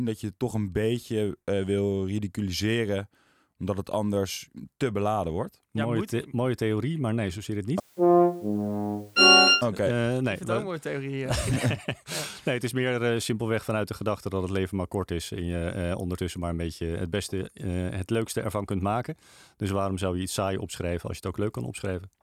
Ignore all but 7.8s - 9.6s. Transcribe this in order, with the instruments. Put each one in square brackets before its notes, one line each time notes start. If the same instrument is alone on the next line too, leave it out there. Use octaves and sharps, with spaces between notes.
[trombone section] F3
G#2
[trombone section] G3 C#4 F#4 [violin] F6